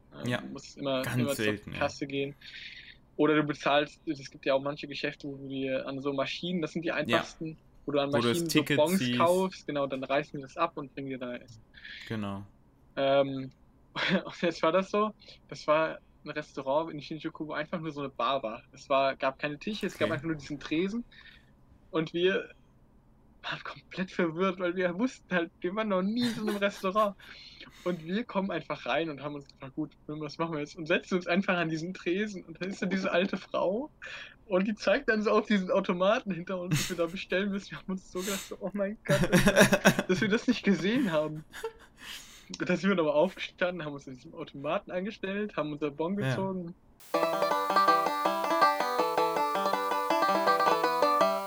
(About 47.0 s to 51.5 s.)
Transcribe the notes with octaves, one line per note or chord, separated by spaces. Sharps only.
E3 D5
E5
G3
D5
D4 B4
G3
G4
E3 G4
D4
G3 E4
D4
E4
D4 G4
B3
E3 A4
E3 A4
D4
G3
D5
D4 B4
D4 B4
D4 E4
G4
G3
E4
E3 G4
G4
E3 B4
A4
B3 B4
D4 D5
G3 E5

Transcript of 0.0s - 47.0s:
Ja, du musst immer, ganz immer selten, zur Kasse ja. gehen. Oder du bezahlst, es gibt ja auch manche Geschäfte, wo wir an so Maschinen, das sind die einfachsten, ja. wo du an Maschinen du so Bons ziehst. kaufst, genau, dann reißen wir das ab und bringen dir da Essen. Genau. Ähm, Und jetzt war das so, das war ein Restaurant in Shinjuku, wo einfach nur so eine Bar war. Es war, gab keine Tische, es okay. gab einfach nur diesen Tresen. Und wir waren komplett verwirrt, weil wir wussten halt, wir waren noch nie in so einem Restaurant. Und wir kommen einfach rein und haben uns gefragt, gut, was machen wir jetzt? Und setzen uns einfach an diesen Tresen. Und dann ist da diese alte Frau und die zeigt dann so auf diesen Automaten hinter uns, dass wir da bestellen müssen. Wir haben uns so gedacht, so, oh mein Gott, dass wir das nicht gesehen haben. Da sind wir nochmal aufgestanden, haben uns in diesem Automaten angestellt, haben unser Bon gezogen.